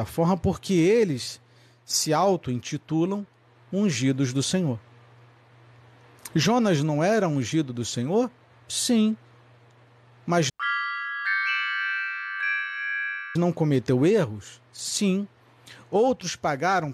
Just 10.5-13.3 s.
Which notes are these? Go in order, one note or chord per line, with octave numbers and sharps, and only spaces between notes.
D6 E6 F6 G#6 B6 G7
G6 A6 A#6 C7 C#7
G6 D7 E7 F#7
G#6 D7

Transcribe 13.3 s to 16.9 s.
não cometeu erros? Sim. Outros pagaram